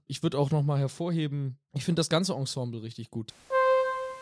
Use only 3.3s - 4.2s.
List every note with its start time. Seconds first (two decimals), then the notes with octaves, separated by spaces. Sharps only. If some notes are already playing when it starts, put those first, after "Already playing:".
3.52 C5